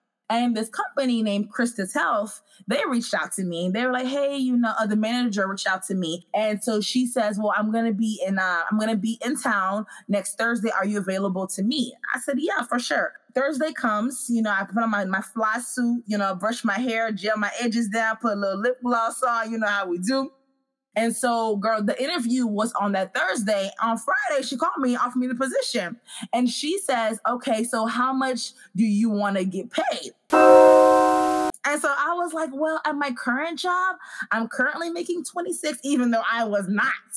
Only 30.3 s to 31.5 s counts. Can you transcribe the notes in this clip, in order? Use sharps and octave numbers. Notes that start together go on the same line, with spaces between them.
D#4 F#4 C5 E6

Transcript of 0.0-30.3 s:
And this company named Christus Health, they reached out to me. They were like, "Hey, you know, uh, the manager reached out to me, and so she says, "Well, I'm gonna be in, uh, I'm gonna be in town next Thursday. Are you available to meet?" I said, "Yeah, for sure." Thursday comes, you know, I put on my, my fly suit, you know, brush my hair, gel my edges down, put a little lip gloss on, you know how we do. And so, girl, the interview was on that Thursday. On Friday, she called me, offered me the position. And she says, okay, so how much do you want to get paid?